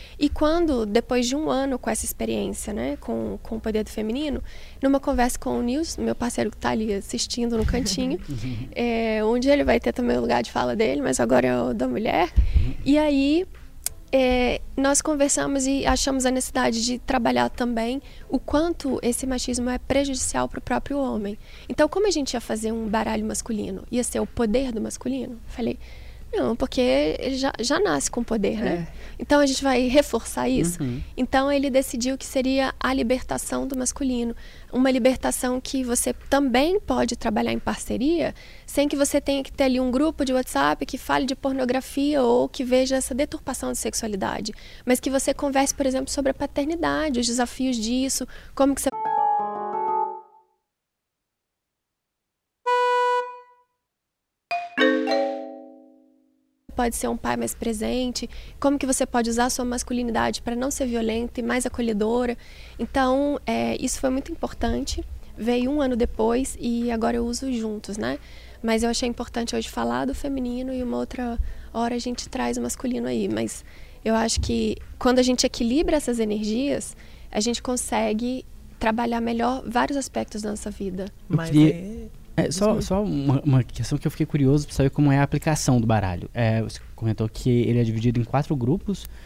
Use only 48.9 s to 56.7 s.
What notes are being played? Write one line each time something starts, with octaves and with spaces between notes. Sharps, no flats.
A4
G#5
D5
G#3
F#4
A4
G#4
B4
F5
C4 D#4 A4 C5
C#5 E5 G5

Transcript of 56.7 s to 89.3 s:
pode ser um pai mais presente, como que você pode usar a sua masculinidade para não ser violenta e mais acolhedora. Então, é, isso foi muito importante. Veio um ano depois e agora eu uso juntos, né? Mas eu achei importante hoje falar do feminino e uma outra hora a gente traz o masculino aí. Mas eu acho que quando a gente equilibra essas energias, a gente consegue trabalhar melhor vários aspectos da nossa vida. Mas queria, é... é, só só uma, uma, questão que eu fiquei curioso para saber como é a aplicação do baralho. É, você comentou que ele é dividido em quatro grupos.